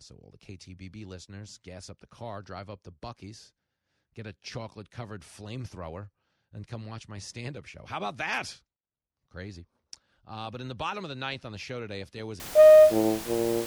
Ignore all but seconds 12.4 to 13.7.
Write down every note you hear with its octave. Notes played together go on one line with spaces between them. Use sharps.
D#5
A2
A#2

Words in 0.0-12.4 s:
So, all the KTBB listeners, gas up the car, drive up to Buc-ee's, get a chocolate covered flamethrower, and come watch my stand up show. How about that? Crazy. Uh, but in the bottom of the ninth on the show today, if there was